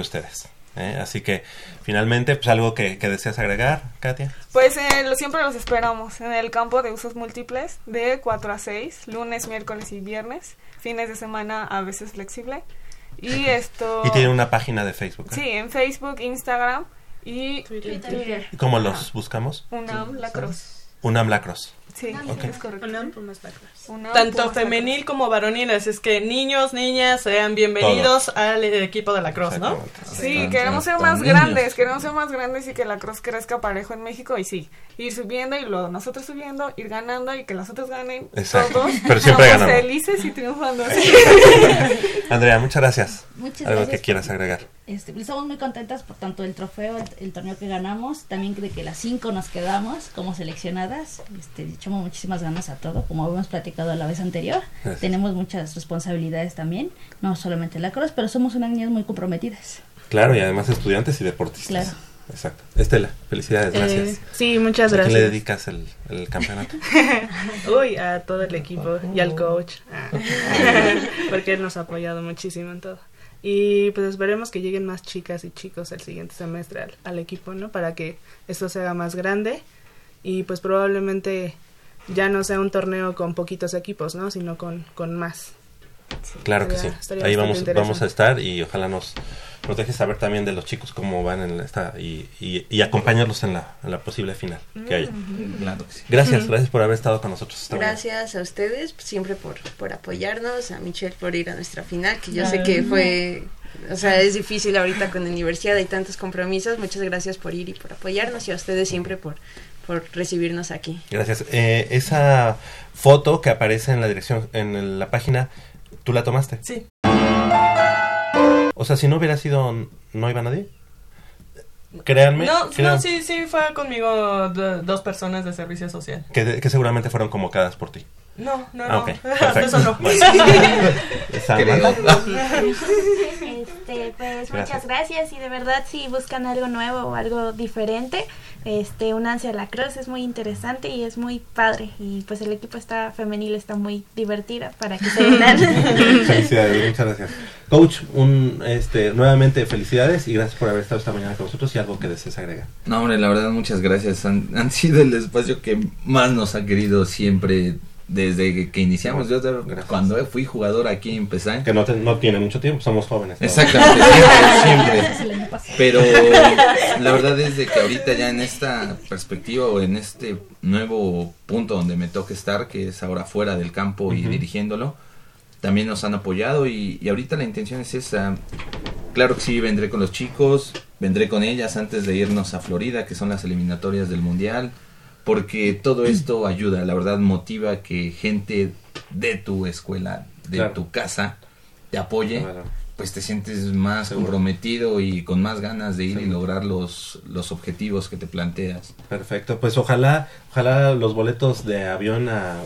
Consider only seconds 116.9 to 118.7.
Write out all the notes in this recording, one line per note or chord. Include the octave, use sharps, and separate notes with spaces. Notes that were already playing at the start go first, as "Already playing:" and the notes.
C#2 A2
F5 A5
E5 G#5 F#6
D4 B4 C5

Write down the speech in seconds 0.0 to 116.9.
ustedes. ¿eh? Así que finalmente, pues algo que, que deseas agregar, Katia. Pues eh, lo- siempre los esperamos en el campo de usos múltiples de 4 a 6, lunes, miércoles y viernes, fines de semana a veces flexible. Y esto... Y tiene una página de Facebook. ¿eh? Sí, en Facebook, Instagram y Twitter. ¿Y ¿Cómo los buscamos? UNAM Lacrosse. UNAM Lacrosse. Sí, es correcto. Tanto Pumas femenil como varoniles. Es que niños, niñas, sean bienvenidos al equipo de la Cross, ¿no? Sí, queremos ser más grandes, queremos ser más grandes y que la cross crezca parejo en México y sí, ir subiendo y luego nosotros subiendo, ir ganando y que los otros ganen. Exacto, Todos pero siempre ganamos. felices y triunfando. Andrea, muchas gracias. Muchas Algo gracias. que quieras agregar. Este, estamos muy contentas por tanto el trofeo, el, el torneo que ganamos, también de que las cinco nos quedamos como seleccionadas. Este, echamos muchísimas ganas a todo, como habíamos platicado la vez anterior. Gracias. Tenemos muchas responsabilidades también, no solamente la cruz, pero somos unas niñas muy comprometidas. Claro, y además estudiantes y deportistas. Claro. Exacto. Estela, felicidades, gracias. Eh, sí, muchas ¿A quién le gracias. dedicas el, el campeonato? Uy, a todo el equipo y al coach. Ah. Porque él nos ha apoyado muchísimo en todo. Y pues esperemos que lleguen más chicas y chicos el siguiente semestre al, al equipo, ¿no? Para que esto se haga más grande y pues probablemente ya no sea un torneo con poquitos equipos, ¿no? Sino con, con más. Claro que sí. Ahí vamos, vamos a estar y ojalá nos, nos dejes saber también de los chicos cómo van en esta y, y, y acompañarlos en la, en la posible final que haya. Sí. Gracias, gracias por haber estado con nosotros. esta mañana. Gracias a ustedes siempre por, por apoyarnos, a Michelle por ir a nuestra final, que yo sé que fue, o sea, es difícil ahorita con la universidad, hay tantos compromisos, muchas gracias por ir y por apoyarnos y a ustedes siempre por, por recibirnos aquí. Gracias. Eh, esa foto que aparece en la dirección, en la página, ¿tú la tomaste? Sí.